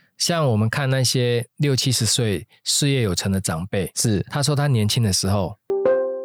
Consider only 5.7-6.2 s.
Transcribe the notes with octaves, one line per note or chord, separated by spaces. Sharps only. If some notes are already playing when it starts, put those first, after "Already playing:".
Already playing: G4
C5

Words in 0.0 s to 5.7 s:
像我们看那些六七十岁事业有成的长辈，是他说他年轻的时候，